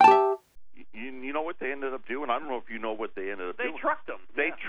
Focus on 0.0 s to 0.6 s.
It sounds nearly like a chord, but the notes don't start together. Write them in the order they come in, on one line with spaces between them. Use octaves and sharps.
G5 A5 G4 E5